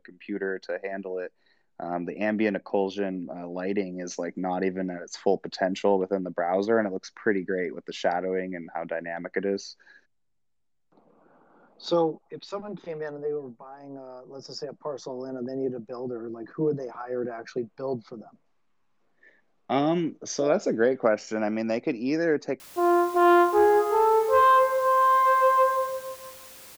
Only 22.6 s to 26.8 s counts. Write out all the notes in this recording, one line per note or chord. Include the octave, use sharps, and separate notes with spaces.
F4
F4
G#4
A4
C5
C5